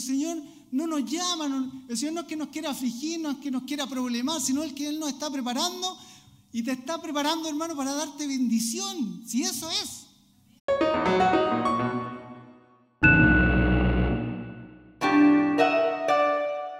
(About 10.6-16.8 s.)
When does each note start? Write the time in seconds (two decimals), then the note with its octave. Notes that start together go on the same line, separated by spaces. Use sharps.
10.68 C#5
10.81 D#4
10.94 E2
11.06 F#3
11.20 F#4
11.33 D#4
11.51 A#2
11.65 C#6
11.79 B2
13.03 G#1 E2 C#3 D#4 F#6 E7
13.19 B1 A#2
15.01 F2 A2 D4 G4
15.58 A#4 D#5 E5 F#5
16.08 D5 F#5